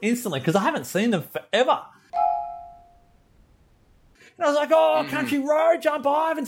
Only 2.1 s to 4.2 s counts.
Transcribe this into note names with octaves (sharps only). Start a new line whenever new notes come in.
F5 F#5 G#5 E6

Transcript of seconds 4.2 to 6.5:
And I was like, oh, country road jumper, I haven't